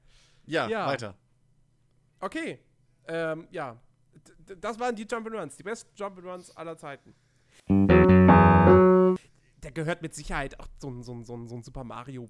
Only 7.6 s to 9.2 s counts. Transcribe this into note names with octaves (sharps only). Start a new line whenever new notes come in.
G2
E2 F#3
F#2
E2
F#3